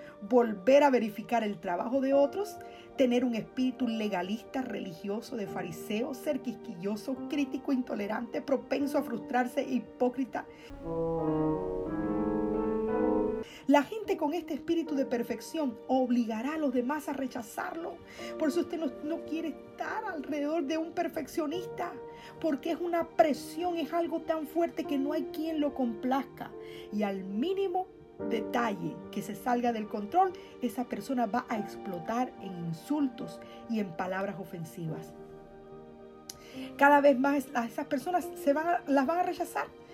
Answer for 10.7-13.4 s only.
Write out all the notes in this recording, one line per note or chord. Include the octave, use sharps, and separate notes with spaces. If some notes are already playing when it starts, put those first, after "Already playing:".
Already playing: C#4
E3
D#3 D#4
C#4
D#4
F#2
G#2 E3 E4
A3 A4
A3 A4
G#2 B3 B4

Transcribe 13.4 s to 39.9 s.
La gente con este espíritu de perfección obligará a los demás a rechazarlo. Por eso usted no, no quiere estar alrededor de un perfeccionista, porque es una presión, es algo tan fuerte que no hay quien lo complazca. Y al mínimo detalle que se salga del control, esa persona va a explotar en insultos y en palabras ofensivas. Cada vez más esas personas se van las van a rechazar